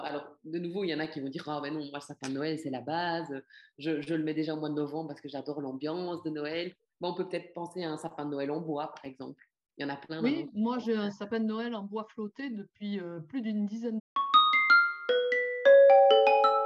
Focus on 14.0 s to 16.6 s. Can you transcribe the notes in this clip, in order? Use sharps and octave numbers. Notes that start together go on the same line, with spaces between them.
C#6
D#6
C7
F6
B4
B6
C#5
G5
A4
G#5
E6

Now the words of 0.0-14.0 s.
Alors, de nouveau, il y en a qui vont dire Ah, ben non, moi, le sapin de Noël, c'est la base. Je, le mets déjà au mois de novembre parce que j'adore l'ambiance de Noël on peut peut-être penser à un sapin de Noël en bois, par exemple. Il y en a plein. Oui, moi j'ai un sapin de Noël en bois flotté depuis euh, plus d'une dizaine